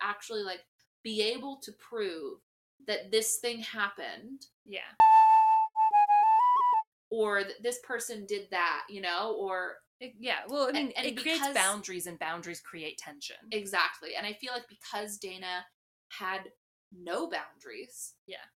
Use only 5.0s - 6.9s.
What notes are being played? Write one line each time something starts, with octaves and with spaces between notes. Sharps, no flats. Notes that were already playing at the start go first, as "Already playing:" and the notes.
Already playing: A5
A5
G#5
G#5
A5
B5
C#6
B5
A5